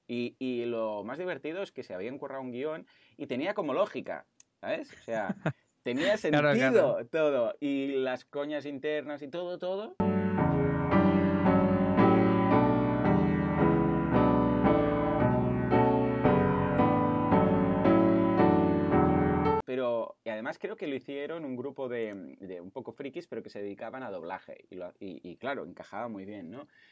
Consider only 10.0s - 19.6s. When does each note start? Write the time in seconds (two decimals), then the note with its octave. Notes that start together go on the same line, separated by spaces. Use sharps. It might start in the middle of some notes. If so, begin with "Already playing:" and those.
Already playing: G2 F#3 A3
10.38 F#1 E2 C#3
10.91 F#2 E3 G3 D4 G4
11.45 A1 G2 F#3 C#4
11.97 A2 F#3 C#4 G4
12.51 B1 B2 A3 D4
13.04 E2 D3 G3
13.58 C#2 C#3 E3 B3
14.11 C#2 B2 F#3 B3 D4
14.64 A1 A2 E3 A3 D4
15.18 C#2 B2 F#3
15.71 B2 A3 C#4 F#4 A4
16.24 G1 F#2 C#3 G3 B3
16.78 A2 E3 B3 D4
17.31 A1 G2 F#3 A3 C#4
17.85 A2 F#3 C#4 E4
18.38 F#2 E3 A3 D4 F#4
18.91 E1 E2 D3 F#3
19.45 A4